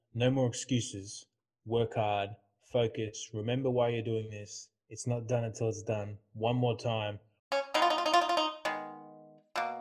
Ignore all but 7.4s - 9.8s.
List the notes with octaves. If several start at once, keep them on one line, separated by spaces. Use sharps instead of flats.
C#4
B2 G#3 B3 D#4
F4
D#4
F4
D#4
F4
D#4
F4
D#4
D#3 G#3 B3
B2 A#3